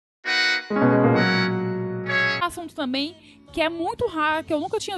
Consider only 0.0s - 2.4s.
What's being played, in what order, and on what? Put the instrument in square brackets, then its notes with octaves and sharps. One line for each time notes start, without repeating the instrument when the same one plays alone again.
[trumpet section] A#3 D#4 F#4 B4 F#5
[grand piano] G#3
C#4
B2 B3
G#3
A#2 A#3
[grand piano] F#3 F#4 [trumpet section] C#4 E4 A#4 C#5 F#5
[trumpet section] C#4 G#4 C#5 E5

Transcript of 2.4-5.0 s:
assunto também que é muito raro, que eu nunca tinha